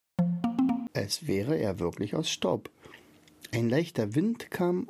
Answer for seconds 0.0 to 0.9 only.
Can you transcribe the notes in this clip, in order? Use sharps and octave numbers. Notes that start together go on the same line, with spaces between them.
F3
A#3
C4
A#3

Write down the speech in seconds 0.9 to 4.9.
als wäre er wirklich aus Staub. Ein leichter Wind kam